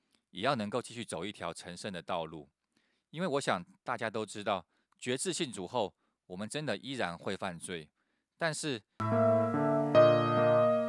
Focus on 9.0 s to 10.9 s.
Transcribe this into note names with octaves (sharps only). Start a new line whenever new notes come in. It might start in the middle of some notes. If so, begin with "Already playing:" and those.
Already playing: A2 E5
A#3
D3
A#2 D#5
A#3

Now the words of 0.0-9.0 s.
也要能够继续走一条成圣的道路。因为我想大家都知道，决志信主后，我们真的依然会犯罪，但是